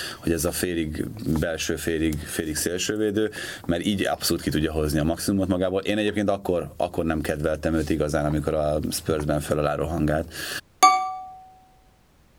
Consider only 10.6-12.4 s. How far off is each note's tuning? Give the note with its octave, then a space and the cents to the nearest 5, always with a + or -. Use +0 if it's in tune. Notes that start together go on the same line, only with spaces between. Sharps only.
F#5 +25 D6 -10